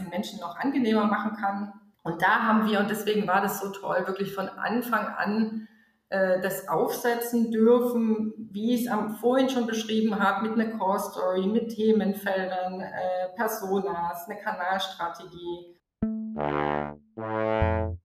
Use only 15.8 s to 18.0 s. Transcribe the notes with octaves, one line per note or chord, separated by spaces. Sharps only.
A3
D2
A2
F2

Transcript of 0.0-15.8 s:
den Menschen noch angenehmer machen kann. Und da haben wir, und deswegen war das so toll, wirklich von Anfang an äh, das aufsetzen dürfen, wie ich es am, vorhin schon beschrieben habe, mit einer Core Story, mit Themenfeldern, äh, Personas, eine Kanalstrategie.